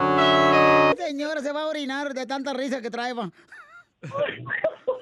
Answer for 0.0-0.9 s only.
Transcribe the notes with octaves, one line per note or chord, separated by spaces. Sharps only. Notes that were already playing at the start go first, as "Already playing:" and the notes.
Already playing: F#2 D3 F#3
E5
D#5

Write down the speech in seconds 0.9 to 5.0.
señora, se va a orinar de tanta risa que trae. va.